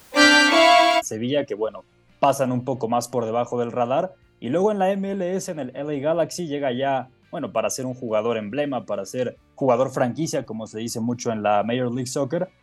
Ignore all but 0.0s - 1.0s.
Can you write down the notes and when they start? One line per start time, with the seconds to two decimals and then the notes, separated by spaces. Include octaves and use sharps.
0.13 C4 D4 D6 F6 G6 B6
0.50 E4 E5 F5 C#6